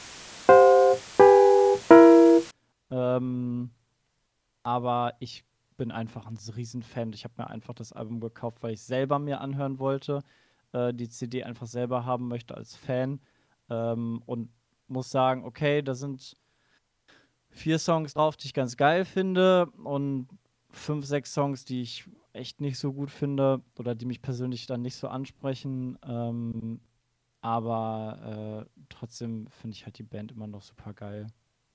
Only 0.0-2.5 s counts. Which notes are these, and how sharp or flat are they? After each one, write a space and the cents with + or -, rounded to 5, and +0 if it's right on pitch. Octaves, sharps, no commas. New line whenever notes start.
G4 +0 C5 -5 F5 +45
G4 +20 B4 +0 G#5 +0
E4 +20 A#4 +25